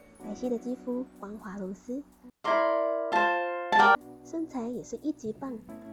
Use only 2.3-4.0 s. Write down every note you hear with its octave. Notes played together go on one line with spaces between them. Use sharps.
E4 A#4 D5 C6
F4 C5 A5
A5
A#4 D5 G5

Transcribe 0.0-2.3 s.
白皙的肌肤光滑如丝，